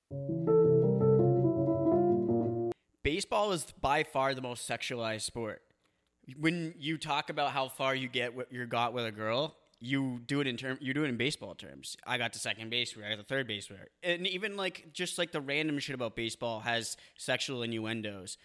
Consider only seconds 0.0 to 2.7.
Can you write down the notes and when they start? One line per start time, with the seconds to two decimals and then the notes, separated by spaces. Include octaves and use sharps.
0.11 C#3
0.29 E3
0.47 E3 A4
0.64 C3 A4
0.82 G3 A#4
1.01 C3 A4
1.19 C#3 F4
1.37 F#3
1.44 E4
1.56 C#3
1.67 E4
1.74 C#3
1.85 E4
1.91 G3 F4
2.09 A#2
2.28 A#2
2.41 F4
2.46 A#2